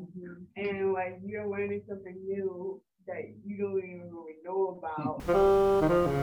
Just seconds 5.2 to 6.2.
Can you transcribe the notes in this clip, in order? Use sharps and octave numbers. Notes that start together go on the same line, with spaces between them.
F3
G3
D#3
F3
C#3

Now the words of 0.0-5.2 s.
Mm-hmm. And like you're learning something new that you don't even really know about.